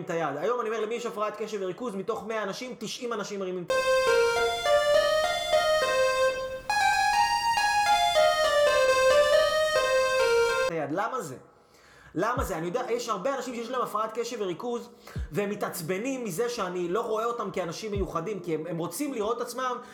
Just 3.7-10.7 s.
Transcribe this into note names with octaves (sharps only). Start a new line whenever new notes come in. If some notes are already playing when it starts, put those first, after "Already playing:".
Already playing: C5
A#4
F5
D5
D#5
F5
D#5
C5
G#5
G5
G#5
A#5
G#5
F5
D#5
D5
C5
C5
D5
D#5
C5
A#4
C5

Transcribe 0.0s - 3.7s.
את היד. היום אני אומר למי יש הפרעת קשב וריכוז, מתוך מאה אנשים, תשעים אנשים מרימים את